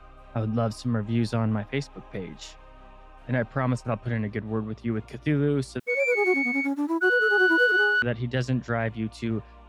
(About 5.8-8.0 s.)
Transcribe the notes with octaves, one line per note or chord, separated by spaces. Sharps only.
B4 C#7
C#5
D7
B4
G#4 C#7
F#4
C#4
B3
C#4
C#4
D4
E4
F#4 F#6
B4
A4
G#4
F#4
E4
B4
A4
F#4
G#4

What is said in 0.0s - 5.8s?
I would love some reviews on my Facebook page. And I promise that I'll put in a good word with you with Cthulhu so